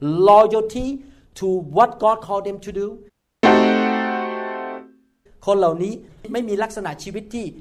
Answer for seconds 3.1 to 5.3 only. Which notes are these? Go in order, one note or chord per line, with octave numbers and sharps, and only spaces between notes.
A3 C4 D#4 F#4 G4 A4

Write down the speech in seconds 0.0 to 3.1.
loyalty to what God called them to do